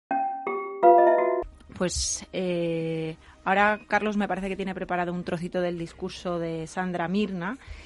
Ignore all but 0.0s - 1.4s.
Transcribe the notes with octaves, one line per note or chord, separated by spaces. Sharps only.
C#4
G4
F4 B4 F5
D#5
E4 E5
F#4